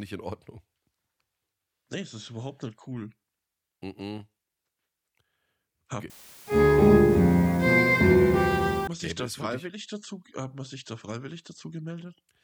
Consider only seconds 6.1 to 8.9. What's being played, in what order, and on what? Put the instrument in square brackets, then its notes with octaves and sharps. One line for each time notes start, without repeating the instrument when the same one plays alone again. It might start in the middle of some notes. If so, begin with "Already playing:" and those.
[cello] D2 G#4
[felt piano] C#2 A#2 G3
[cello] F2
B2 C5
[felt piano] F1 D2 G2 [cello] E3
[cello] G4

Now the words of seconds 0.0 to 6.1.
nicht in Ordnung. Nee, es ist überhaupt nicht cool. Mm Hat